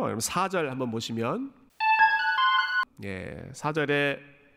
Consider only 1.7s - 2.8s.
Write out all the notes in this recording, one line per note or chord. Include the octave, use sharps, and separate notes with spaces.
A5
G#6
F#6
C6
F#6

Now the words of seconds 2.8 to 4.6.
예, 4절에